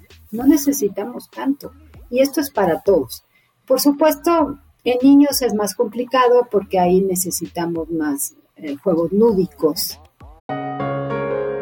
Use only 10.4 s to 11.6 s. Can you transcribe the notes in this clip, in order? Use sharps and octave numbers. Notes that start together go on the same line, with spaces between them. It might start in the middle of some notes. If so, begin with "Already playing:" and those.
C#3 D#5 F#5
C#2 C#5 F5
G#3 A#4 C#5
G#4 C5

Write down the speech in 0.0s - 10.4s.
No necesitamos tanto. Y esto es para todos. Por supuesto, en niños es más complicado porque ahí necesitamos más eh, juegos lúdicos,